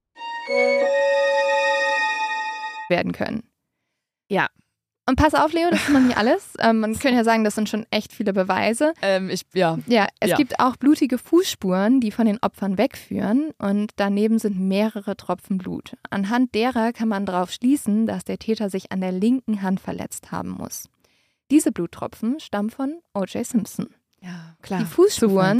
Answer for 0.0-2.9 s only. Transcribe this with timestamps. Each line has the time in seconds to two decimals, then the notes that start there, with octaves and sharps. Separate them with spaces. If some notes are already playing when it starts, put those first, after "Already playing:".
0.18 A#5
0.49 B3 C#5 C#7
0.88 A5 D#6 A#6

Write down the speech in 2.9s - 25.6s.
werden können. Ja. Und pass auf, Leo, das ist noch nicht alles. Ähm, man könnte ja sagen, das sind schon echt viele Beweise. Ähm, ich, ja. Ja, es Ja. gibt auch blutige Fußspuren, die von den Opfern wegführen und daneben sind mehrere Tropfen Blut. Anhand derer kann man darauf schließen, dass der Täter sich an der linken Hand verletzt haben muss. Diese Bluttropfen stammen von O.J. Simpson, Ja, klar. Die Fußspuren-